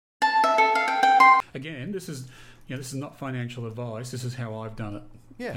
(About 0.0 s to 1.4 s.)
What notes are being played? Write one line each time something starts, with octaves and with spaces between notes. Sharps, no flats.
A5
E5
A4
F5
G5
G5
C6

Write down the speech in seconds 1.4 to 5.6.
Again, this is you know this is not financial advice. This is how I've done it. Yeah.